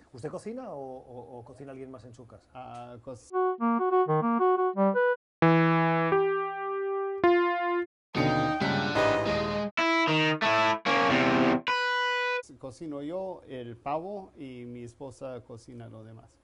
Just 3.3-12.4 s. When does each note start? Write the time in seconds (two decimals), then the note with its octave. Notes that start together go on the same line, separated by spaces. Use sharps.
3.33 F#4
3.61 A#3
3.80 F#4
3.92 F#4
4.08 D#3
4.22 A#3
4.40 F#4
4.57 F#4
4.76 G3
4.95 B4
5.42 E3
6.12 G4
7.24 F4
8.16 D#2 B2 D3 C#4 D#4 G5 C#7
8.62 G2 A#2 C#3 G3 G#3 D4 F#5 B6
8.95 A1 G#2 E4 G4 B4 D#5
9.27 D#1 D#2 G#3 D#5
9.78 E4
10.07 D#3
10.42 A3 E4
10.86 A#3 C#4
11.09 E2 C3
11.68 B4